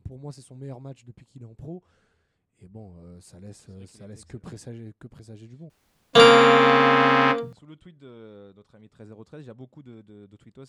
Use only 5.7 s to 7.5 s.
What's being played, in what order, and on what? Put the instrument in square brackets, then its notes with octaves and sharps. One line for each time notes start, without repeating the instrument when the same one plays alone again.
[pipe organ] C#3 C4 [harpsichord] A#3 A#4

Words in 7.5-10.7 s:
Sous le tweet de notre ami 13013, il y a beaucoup de, de, de tweetos